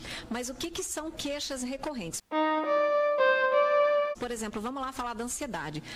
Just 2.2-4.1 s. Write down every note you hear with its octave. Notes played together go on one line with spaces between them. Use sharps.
D#4
D5
C5
D5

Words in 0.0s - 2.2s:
Mas o que, que são queixas recorrentes?